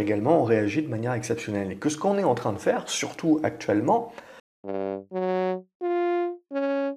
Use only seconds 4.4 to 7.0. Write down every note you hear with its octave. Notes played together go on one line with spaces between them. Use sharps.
G2
F#3
F4
C#4